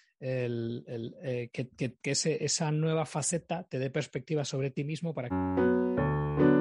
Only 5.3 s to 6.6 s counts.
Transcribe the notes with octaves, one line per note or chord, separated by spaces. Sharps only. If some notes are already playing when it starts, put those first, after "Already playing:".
Already playing: F#2
F#3 B3
D2
D3 F#3 B3 D4